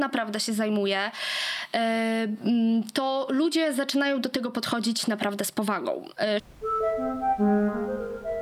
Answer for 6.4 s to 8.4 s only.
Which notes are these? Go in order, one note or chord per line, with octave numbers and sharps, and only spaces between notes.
A4
E5
C4
G5
G#3
A#3
C5
A#4
E5